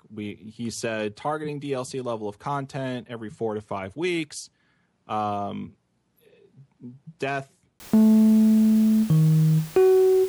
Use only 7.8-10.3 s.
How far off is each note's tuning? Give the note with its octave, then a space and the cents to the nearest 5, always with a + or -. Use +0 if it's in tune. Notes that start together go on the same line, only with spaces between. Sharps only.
A3 -15
D#3 +20
F#4 +25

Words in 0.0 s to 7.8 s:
We he said targeting DLC level of content every four to five weeks. Um, death